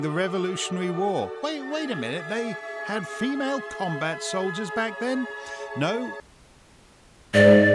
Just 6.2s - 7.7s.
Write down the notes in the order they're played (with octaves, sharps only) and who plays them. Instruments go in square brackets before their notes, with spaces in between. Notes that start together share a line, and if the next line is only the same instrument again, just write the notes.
[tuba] G#2 [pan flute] D5